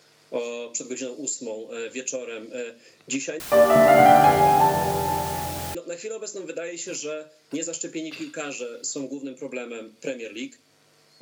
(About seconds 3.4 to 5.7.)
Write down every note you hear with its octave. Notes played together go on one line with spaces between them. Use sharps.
D#2 D5
E5
D3
F5
D3 F#5
G5
F1 G#5
F1
A5
F1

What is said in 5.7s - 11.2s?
No, na chwilę obecną wydaje się, że niezaszczepieni piłkarze są głównym problemem Premier League